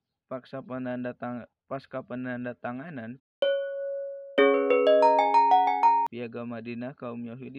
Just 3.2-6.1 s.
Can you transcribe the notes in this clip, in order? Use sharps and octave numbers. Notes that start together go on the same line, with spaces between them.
C#5
C#4 G#4 C#5
B4
B4
D#5
A#5
G#5
A#5
F#5
G#5
A#5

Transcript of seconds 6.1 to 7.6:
piagam Madinah kaum Yahudi